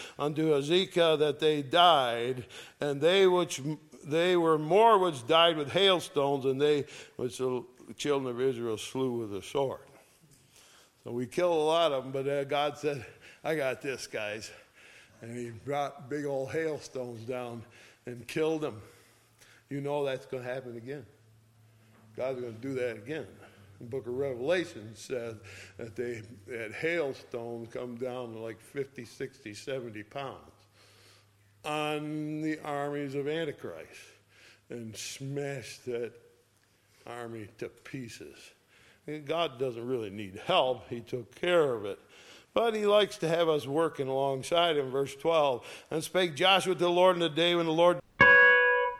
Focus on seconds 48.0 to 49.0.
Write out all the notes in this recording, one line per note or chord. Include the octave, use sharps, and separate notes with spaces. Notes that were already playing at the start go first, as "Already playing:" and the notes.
B4 C#5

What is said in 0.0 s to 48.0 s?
unto Azekah, that they died, and they which they were more which died with hailstones, and they which the children of Israel slew with the sword. So we killed a lot of them, but uh, God said, I got this, guys. And he brought big old hailstones down and killed them. You know that's going to happen again. God's going to do that again. The book of Revelation says that they had hailstones come down like 50, 60, 70 pounds on the armies of Antichrist and smashed that army to pieces. God doesn't really need help, He took care of it. But he likes to have us working alongside him. Verse 12. And spake Joshua to the Lord in the day when the Lord